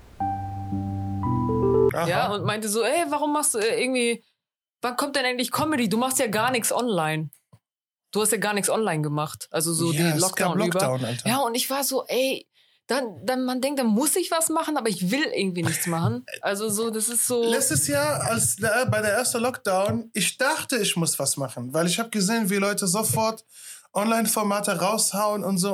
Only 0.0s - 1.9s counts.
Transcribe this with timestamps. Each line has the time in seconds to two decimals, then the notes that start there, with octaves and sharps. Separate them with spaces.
0.20 G2 G3 D4 G5
0.72 G2 G3 D4
1.23 E2 B2 B3 E4 B5
1.49 A4
1.63 G4
1.74 A4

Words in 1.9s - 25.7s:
Aha. Ja, und meinte so, ey, warum machst du äh, irgendwie, wann kommt denn endlich Comedy? Du machst ja gar nichts online. Du hast ja gar nichts online gemacht. Also so Ja, die Lockdown, gab über. Lockdown, Alter. Ja, und ich war so, ey, dann, dann man denkt, dann muss ich was machen, aber ich will irgendwie nichts machen. Also so, das ist so. Letztes Jahr, als der, bei der ersten Lockdown, ich dachte, ich muss was machen, weil ich habe gesehen, wie Leute sofort Online-Formate raushauen und so.